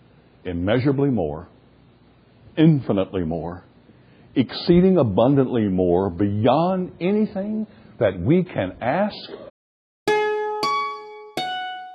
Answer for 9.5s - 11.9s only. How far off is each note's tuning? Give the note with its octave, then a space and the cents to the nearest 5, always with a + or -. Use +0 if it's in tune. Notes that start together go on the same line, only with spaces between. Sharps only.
G#4 +35
C#6 +30
F#5 +0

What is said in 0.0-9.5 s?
immeasurably more, infinitely more, exceeding abundantly more, beyond anything that we can ask